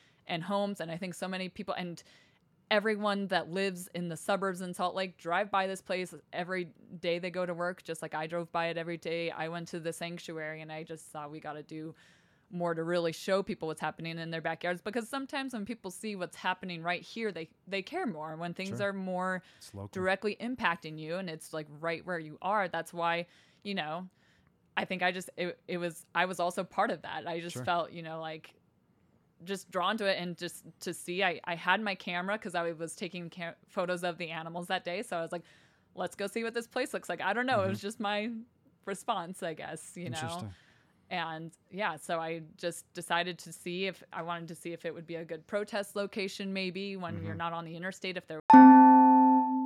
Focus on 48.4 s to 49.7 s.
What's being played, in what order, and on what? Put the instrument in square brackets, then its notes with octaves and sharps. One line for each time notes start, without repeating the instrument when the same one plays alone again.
[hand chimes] C4 A5